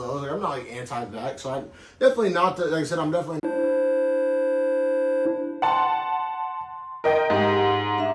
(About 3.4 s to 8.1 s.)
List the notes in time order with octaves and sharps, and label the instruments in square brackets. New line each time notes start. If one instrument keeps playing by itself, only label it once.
[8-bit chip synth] D4 E4 C5
[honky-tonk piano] F#5 A5 [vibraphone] C6
[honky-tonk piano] A#4 D#5 G5
[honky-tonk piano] G#2 [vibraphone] G4
[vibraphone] D4 E5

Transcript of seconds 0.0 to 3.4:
those. Like I'm not like anti-vax, so I'm definitely not. The, like I said, I'm definitely